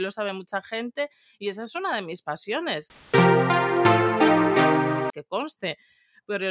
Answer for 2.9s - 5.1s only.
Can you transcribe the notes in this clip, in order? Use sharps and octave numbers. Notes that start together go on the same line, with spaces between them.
C3 F3 G4 A#4
F4
A2 F3 F4 A4
D#4 G4
C3 D#3 D#4 G4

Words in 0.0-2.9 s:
lo sabe mucha gente, y esa es una de mis pasiones,